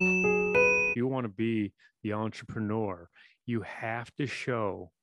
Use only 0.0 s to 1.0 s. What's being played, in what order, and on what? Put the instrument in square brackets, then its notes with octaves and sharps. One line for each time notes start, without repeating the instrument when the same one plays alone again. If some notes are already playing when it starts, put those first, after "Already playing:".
Already playing: [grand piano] F#3 [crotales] E7
[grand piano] G#4
[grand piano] B4 [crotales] D#7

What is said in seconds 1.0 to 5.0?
you want to be the entrepreneur, you have to show